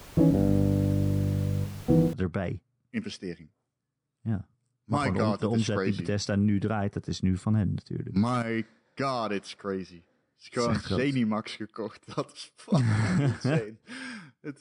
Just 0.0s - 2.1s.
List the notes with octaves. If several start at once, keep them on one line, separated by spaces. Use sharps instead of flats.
D#3 E3 G#3 C#4
G1 G2
G1 D#3 E3 B3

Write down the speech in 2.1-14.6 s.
erbij. Investering. Ja. Maar My god, de omzet die. Bethesda nu draait, dat is nu van hen natuurlijk. My god, it's crazy. Is gewoon. Zenimax gekocht. Dat is fucking insane. Het